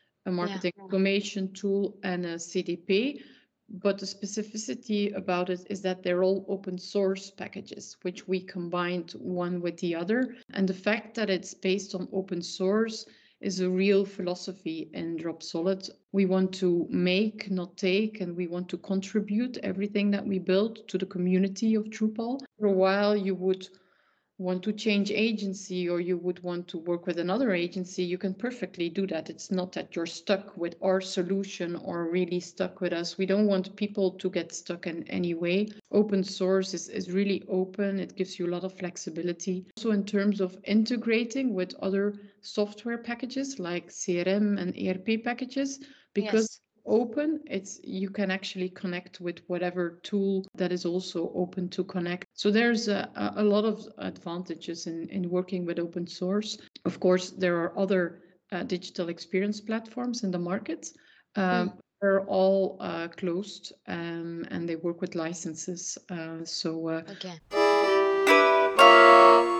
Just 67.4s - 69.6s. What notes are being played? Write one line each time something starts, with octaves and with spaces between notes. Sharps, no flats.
E4 G#4 D5
G4
D4 E4 B4
A#3 F4 C#5 E5 F5 C#6